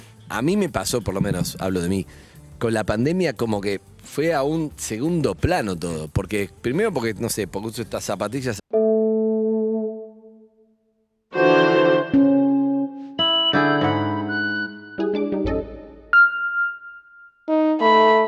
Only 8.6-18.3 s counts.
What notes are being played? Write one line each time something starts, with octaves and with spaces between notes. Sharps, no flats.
A3 A4 E5
D3 E3 F3 D4 F#4 C5
C#4
E4 F#7
D3 E4 G#4 G6
G#2 F#5 B5
F#6
G3 E4 G#4
G#3 D4 D6
G3 D#4
A1 F#2 C#4 A4 D#5
F6
D#4
A3 B5